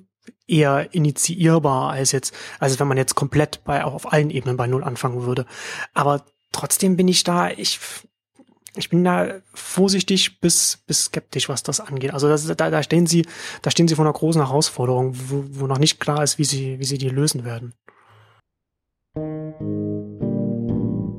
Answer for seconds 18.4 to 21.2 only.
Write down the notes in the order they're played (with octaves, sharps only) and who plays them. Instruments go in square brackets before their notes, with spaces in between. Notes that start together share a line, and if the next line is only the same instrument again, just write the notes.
[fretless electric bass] D#3
[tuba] G#2 [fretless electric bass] D#3
[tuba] A#2 [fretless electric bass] D3 G3
[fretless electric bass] A1 G2